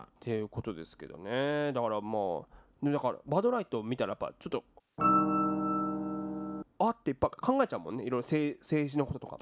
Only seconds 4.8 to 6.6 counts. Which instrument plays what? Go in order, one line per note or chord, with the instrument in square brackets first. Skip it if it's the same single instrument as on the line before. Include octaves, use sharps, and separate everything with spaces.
[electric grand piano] C2 D#3 C#6 E6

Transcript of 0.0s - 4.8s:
っていうことですけどね。だからまあでだからバドライト見たらやっぱちょっと